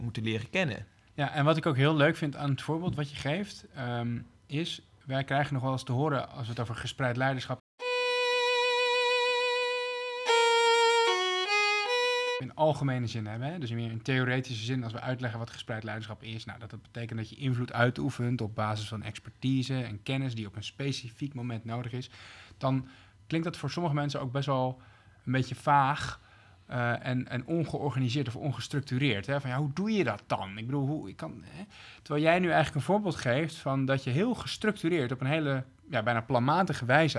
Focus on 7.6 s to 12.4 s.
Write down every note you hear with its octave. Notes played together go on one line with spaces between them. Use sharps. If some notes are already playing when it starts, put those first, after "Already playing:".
B4
A#4
F#4
G#4
B4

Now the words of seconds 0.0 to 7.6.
moeten leren kennen. Ja, en wat ik ook heel leuk vind aan het voorbeeld wat je geeft, ehm, is wij krijgen nog wel eens te horen als we het over gespreid leiderschap